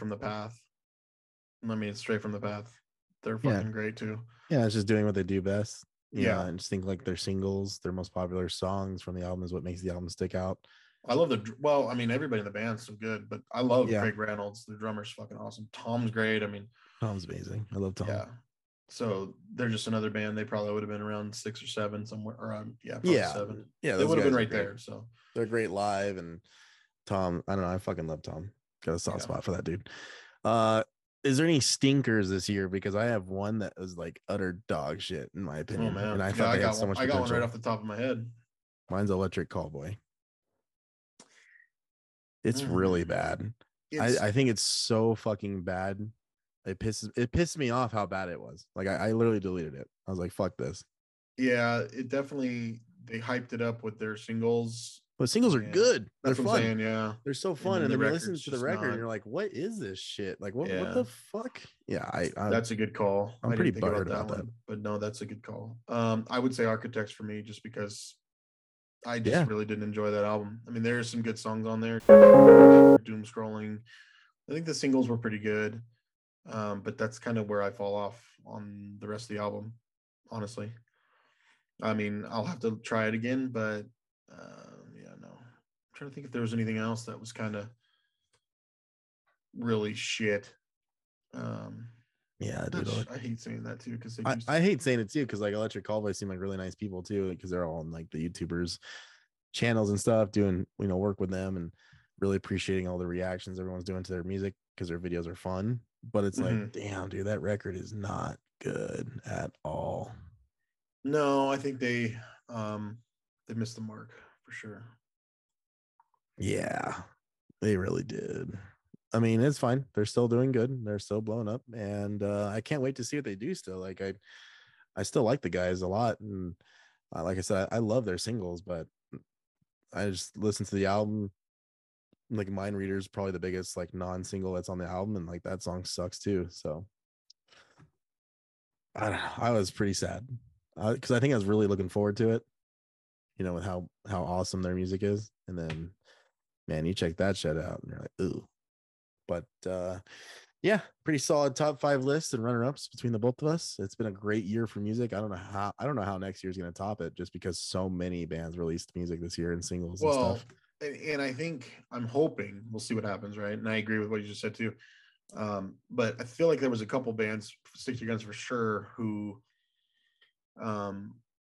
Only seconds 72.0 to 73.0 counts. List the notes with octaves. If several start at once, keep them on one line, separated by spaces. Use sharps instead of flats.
G#3 C#5
C5
C#3 G#4
A#4
C#4